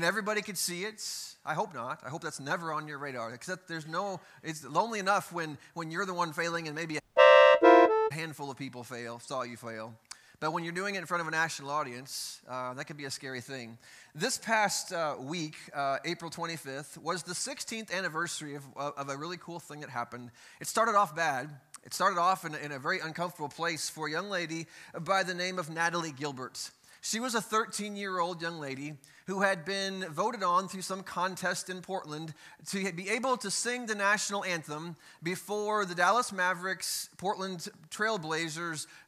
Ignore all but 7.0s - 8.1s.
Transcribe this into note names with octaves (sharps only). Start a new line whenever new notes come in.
C5 D5 E5 A#5
E4 F4 A#4 C5 E5
A4